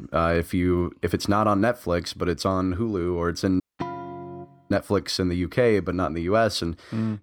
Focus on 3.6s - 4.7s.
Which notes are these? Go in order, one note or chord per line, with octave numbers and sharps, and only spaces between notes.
F#2 C#3 F4 F5 B5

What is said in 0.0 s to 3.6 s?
Uh, if you if it's not on Netflix, but it's on Hulu, or it's in